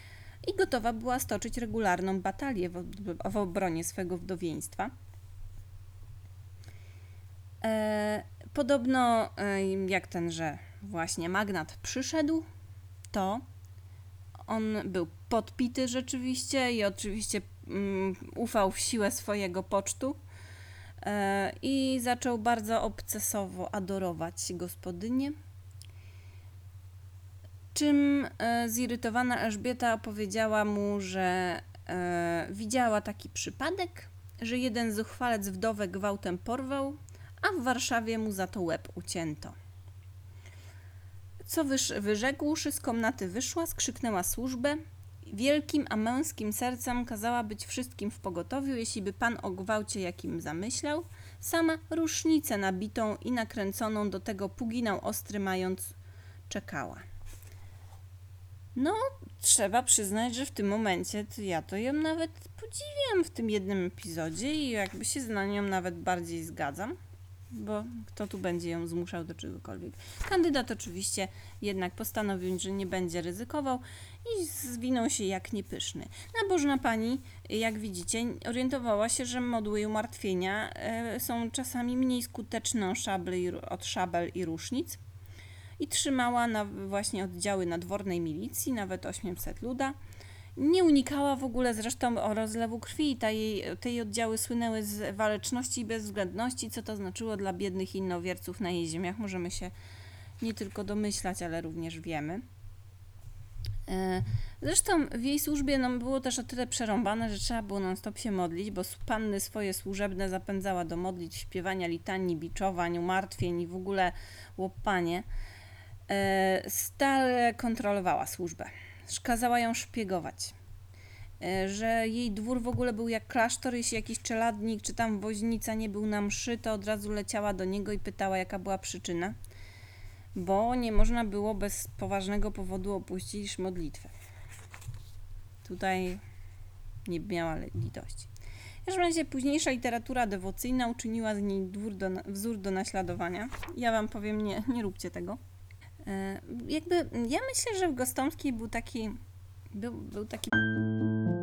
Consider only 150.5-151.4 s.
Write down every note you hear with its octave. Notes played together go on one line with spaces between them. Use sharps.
A2 G6
A2
A2
F3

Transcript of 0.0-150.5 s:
i gotowa była stoczyć regularną batalię w, obronie swego wdowieństwa. E, podobno, e, jak tenże właśnie magnat przyszedł, to on był podpity rzeczywiście i oczywiście um, ufał w siłę swojego pocztu e, i zaczął bardzo obcesowo adorować gospodynię czym e, zirytowana Elżbieta opowiedziała mu, że e, widziała taki przypadek, że jeden zuchwalec wdowę gwałtem porwał, a w Warszawie mu za to łeb ucięto. Co wysz, wyrzekłszy, z komnaty wyszła, skrzyknęła służbę. Wielkim, a męskim sercem kazała być wszystkim w pogotowiu, jeśli by pan o gwałcie jakim zamyślał. Sama rusznicę nabitą i nakręconą do tego puginał ostry mając, czekała. No, trzeba przyznać, że w tym momencie to ja to ją nawet podziwiam w tym jednym epizodzie i jakby się z nią nawet bardziej zgadzam. bo kto tu będzie ją zmuszał do czegokolwiek. Kandydat oczywiście jednak postanowił, że nie będzie ryzykował i zwinął się jak niepyszny. Nabożna pani, jak widzicie, orientowała się, że modły i umartwienia e, są czasami mniej skuteczne od szabel i, szabel i trzymała na właśnie oddziały nadwornej milicji, nawet 800 luda. Nie unikała w ogóle zresztą rozlewu krwi. Ta jej, te jej oddziały słynęły z waleczności i bezwzględności, co to znaczyło dla biednych innowierców na jej ziemiach. Możemy się nie tylko domyślać, ale również wiemy. E, Zresztą w jej służbie no, było też o tyle przerąbane, że trzeba było non-stop się modlić, bo panny swoje służebne zapędzała do modlić, śpiewania litanii, biczowań, umartwień i w ogóle łopanie. E, Stale kontrolowała służbę. Kazała ją szpiegować. E, Że jej dwór w ogóle był jak klasztor, jeśli jakiś czeladnik czy tam woźnica nie był na mszy, to od razu leciała do niego i pytała, jaka była przyczyna. Bo nie można było bez poważnego powodu opuścić modlitwę. Tutaj nie miała litości. W każdym razie późniejsza literatura dewocyjna uczyniła z niej do, wzór do naśladowania. Ja wam powiem, nie, nie róbcie tego. E, Jakby ja myślę, że w Gostomskiej był taki, był, był taki